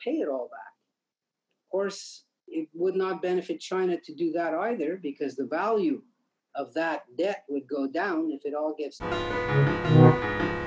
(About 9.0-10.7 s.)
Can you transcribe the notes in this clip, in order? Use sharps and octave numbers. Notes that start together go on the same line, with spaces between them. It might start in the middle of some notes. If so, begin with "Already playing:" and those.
Already playing: G#2 F3 B3
F4
B3
G#2 C#3
F3
B2 D#3 F4
B3
G#2
F3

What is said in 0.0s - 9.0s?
pay it all back. Of course, it would not benefit China to do that either because the value of that debt would go down if it all gets